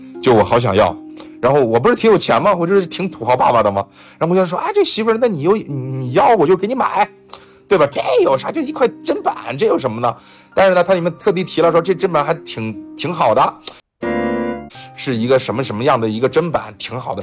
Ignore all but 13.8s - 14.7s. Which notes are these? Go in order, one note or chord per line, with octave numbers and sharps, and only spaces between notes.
D2 A#3 C4 F4 B4 D5 F5